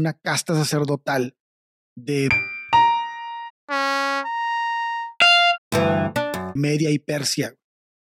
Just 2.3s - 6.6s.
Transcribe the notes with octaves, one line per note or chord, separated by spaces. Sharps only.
D7
A#5
C#4
A#5
F5
D2 G2 E3
D4
F#2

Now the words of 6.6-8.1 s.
Media y Persia.